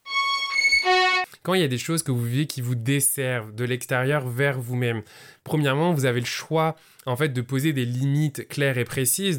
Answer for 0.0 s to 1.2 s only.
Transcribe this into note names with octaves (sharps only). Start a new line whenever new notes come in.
C#6
C#7
F#4